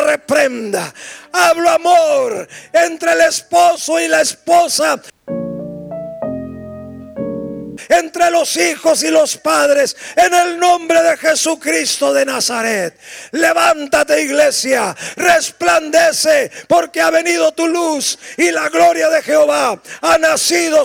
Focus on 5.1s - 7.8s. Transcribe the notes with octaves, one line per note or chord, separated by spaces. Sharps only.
D#2 D3 F3 C#5
D5
E5
F1 F2 C3 D#5
D2 C#3 F#3 A#3 D4 C#5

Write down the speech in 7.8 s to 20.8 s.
entre los hijos y los padres, en el nombre de Jesucristo de Nazaret. Levántate iglesia, resplandece, porque ha venido tu luz y la gloria de Jehová ha nacido